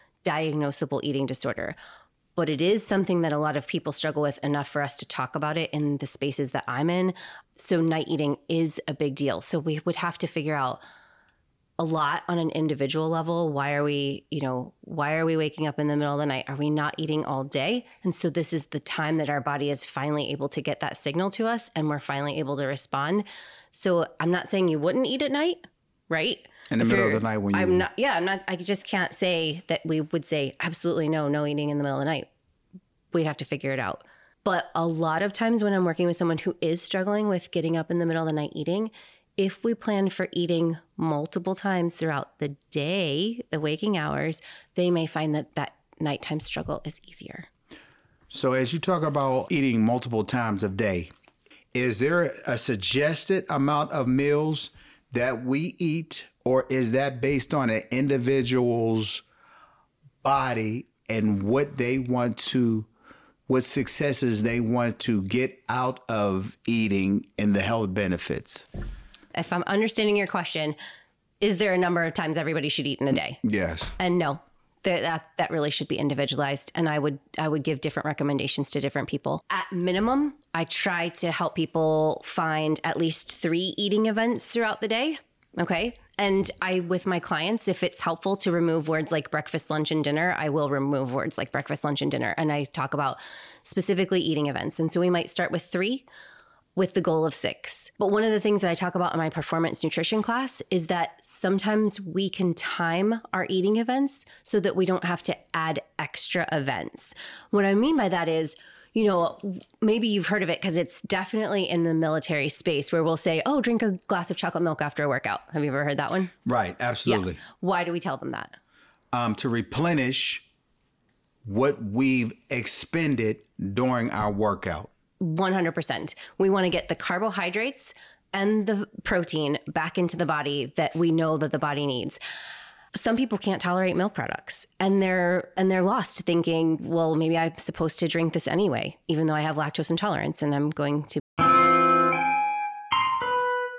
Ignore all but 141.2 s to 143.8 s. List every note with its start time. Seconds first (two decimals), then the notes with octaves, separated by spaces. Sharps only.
141.39 E3 C4 F4
142.12 G5 G#5
142.92 A#5 C6
143.22 B4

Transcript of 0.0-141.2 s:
diagnosable eating disorder. But it is something that a lot of people struggle with enough for us to talk about it in the spaces that I'm in. So, night eating is a big deal. So, we would have to figure out a lot on an individual level. Why are we, you know, why are we waking up in the middle of the night? Are we not eating all day? And so this is the time that our body is finally able to get that signal to us and we're finally able to respond. So I'm not saying you wouldn't eat at night, right? In the middle of the night when you I'm not yeah, I'm not I just can't say that we would say absolutely no, no eating in the middle of the night. We'd have to figure it out. But a lot of times when I'm working with someone who is struggling with getting up in the middle of the night eating, if we plan for eating multiple times throughout the day, the waking hours, they may find that that nighttime struggle is easier. So as you talk about eating multiple times a day, is there a suggested amount of meals that we eat or is that based on an individual's body and what they want to what successes they want to get out of eating and the health benefits? If I'm understanding your question, is there a number of times everybody should eat in a day? Yes. And no, that that really should be individualized. And I would I would give different recommendations to different people. At minimum, I try to help people find at least three eating events throughout the day. Okay. And I, with my clients, if it's helpful to remove words like breakfast, lunch, and dinner, I will remove words like breakfast, lunch, and dinner. And I talk about specifically eating events. And so we might start with three with the goal of six. But one of the things that I talk about in my performance nutrition class is that sometimes we can time our eating events so that we don't have to add extra events. What I mean by that is, you know, maybe you've heard of it because it's definitely in the military space where we'll say, oh, drink a glass of chocolate milk after a workout. Have you ever heard that one? Right, absolutely. Why do we tell them that? Um, to replenish what we've expended during our workout. 100%. We want to get the carbohydrates and the protein back into the body that we know that the body needs. Some people can't tolerate milk products and they're and they're lost thinking, well, maybe I'm supposed to drink this anyway, even though I have lactose intolerance and I'm going to